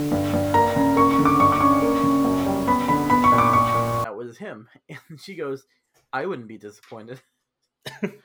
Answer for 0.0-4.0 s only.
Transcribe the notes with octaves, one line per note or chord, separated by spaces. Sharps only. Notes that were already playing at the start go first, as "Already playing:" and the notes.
Already playing: D3
G2
G2
A#3 A#5
C#3
A#3 C#6
C#6
D3
D6
G2 C#6
D6
C#4 C#6
A#3
C#3
F#2
G3
B3 B5
D3 B5
B3 B5
C#6
A#2
D6
A#2 C#6
A#2